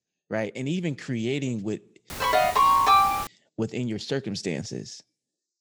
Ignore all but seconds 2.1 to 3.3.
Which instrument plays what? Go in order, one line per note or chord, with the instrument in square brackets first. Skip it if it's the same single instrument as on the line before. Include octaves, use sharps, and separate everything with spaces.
[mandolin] C5 B5 C#6
D5 D#5 F5 F#5
G5 A#5 C6 C#6
G5 G#5 D6 E6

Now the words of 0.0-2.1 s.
right? And even creating with